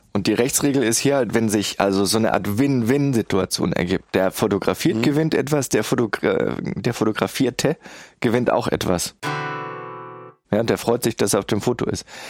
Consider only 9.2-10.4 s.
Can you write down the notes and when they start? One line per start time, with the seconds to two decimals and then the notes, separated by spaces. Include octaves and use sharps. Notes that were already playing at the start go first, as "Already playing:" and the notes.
9.23 B2 D3 E3 C4 F#4